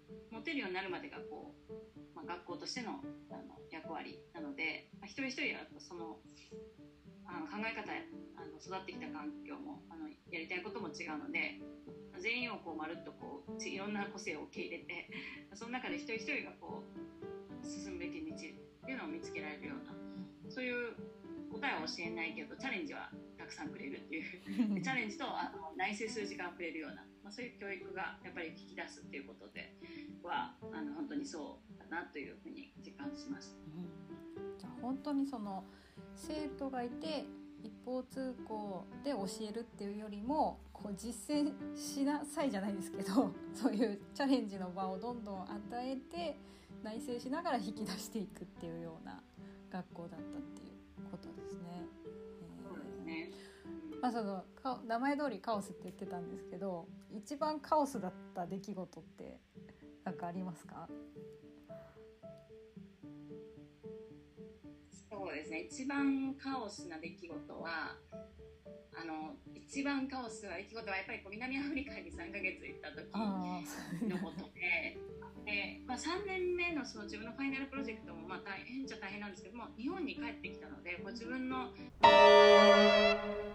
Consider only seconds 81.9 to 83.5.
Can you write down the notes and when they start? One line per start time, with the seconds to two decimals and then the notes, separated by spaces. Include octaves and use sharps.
82.04 G#3 D5 E5 A#5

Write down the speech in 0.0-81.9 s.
持てるようになるまでがこう、まあ、学校としてのあの役割なので、まあ、一人一人はそのあの考え方あの育ってきた環境もあのやりたいことも違うので全員をこうまるっとこういろんな個性を受け入れてその中で一人一人がこう進むべき道っていうのを見つけられるようなそういう答えは教えないけどチャレンジはたくさんくれるっていう。チャレンジとあの内省する時間をくれるような、まあ、そういう教育がやっぱり引き出すっていうことではあの本当にそうだなというふうに実感します。うん、じゃあ本当にその生徒がいて一方通行で教えるっていうよりもこう実践しなさいじゃないですけど そういうチャレンジの場をどんどん与えて内省しながら引き出していくっていうような学校だったっていう。ことですね。そうですね。まあ、その名前通りカオスって言ってたんですけど一番カオスだった出来事って何かありますか？そうですね。一番カオスな出来事は あの一番カオスな出来事はやっぱりこう南アフリカに3か月行った時のことで で、まあ、3年目のその自分のファイナルプロジェクトもまあ大変っちゃ大変なんですけども日本に帰ってきたのでこう自分の